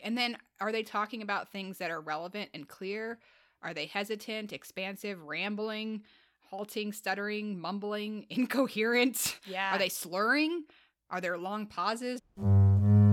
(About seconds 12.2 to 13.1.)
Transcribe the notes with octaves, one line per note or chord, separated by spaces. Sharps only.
G2
G#2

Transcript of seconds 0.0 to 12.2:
And then are they talking about things that are relevant and clear? Are they hesitant, expansive, rambling, halting, stuttering, mumbling, incoherent? Yeah. Are they slurring? Are there long pauses?